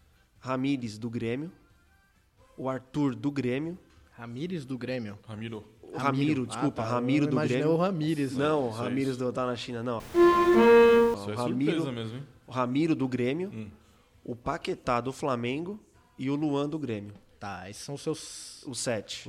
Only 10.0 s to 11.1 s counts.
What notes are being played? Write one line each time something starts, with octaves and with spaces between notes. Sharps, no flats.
F4
A#3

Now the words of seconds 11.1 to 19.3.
Isso o é Ramiro, surpresa mesmo, hein? o Ramiro do Grêmio, Hum. o Paquetá do Flamengo e o Luan do Grêmio. Tá, esses são os seus. O sete.